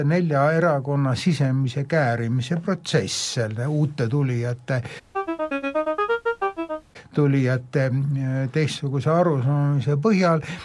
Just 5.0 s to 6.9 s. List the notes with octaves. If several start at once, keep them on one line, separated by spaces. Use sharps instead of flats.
G4
E4
D#4
C#4
C#4
D#4
D#4
G#4
A#4
A#4
G4
E4
D#4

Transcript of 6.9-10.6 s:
tulijate äh, teistsuguse arusaamise põhjal